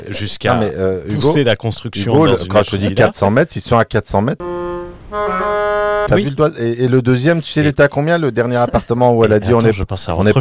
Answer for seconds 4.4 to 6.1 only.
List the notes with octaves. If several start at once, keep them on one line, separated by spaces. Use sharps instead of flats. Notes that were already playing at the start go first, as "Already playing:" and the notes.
Already playing: F3
G#3
F#3
G#3